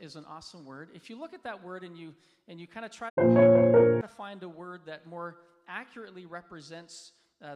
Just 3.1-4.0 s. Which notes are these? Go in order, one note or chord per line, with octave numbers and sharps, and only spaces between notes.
A#2 F3 C5
C#5
C5
A#4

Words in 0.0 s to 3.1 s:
is an awesome word. If you look at that word and you, and you kind of try